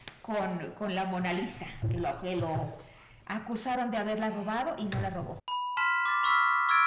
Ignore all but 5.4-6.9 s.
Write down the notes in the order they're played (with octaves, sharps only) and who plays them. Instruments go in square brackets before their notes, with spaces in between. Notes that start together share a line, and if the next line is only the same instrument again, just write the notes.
[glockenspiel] B5
A5 C6 F6 B6 E7
D6 A6
B5 C#6 E6 F6 B6
C#6 E6 F6 G#6 A6 D7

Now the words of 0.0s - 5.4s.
con, con la Mona Lisa, que lo, que lo acusaron de haberla robado y no la robó.